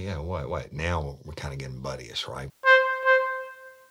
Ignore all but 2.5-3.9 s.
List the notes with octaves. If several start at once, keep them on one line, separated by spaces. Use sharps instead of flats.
C5
C5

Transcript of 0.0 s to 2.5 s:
yeah, what, what? Now we're kind of getting buddyish, right?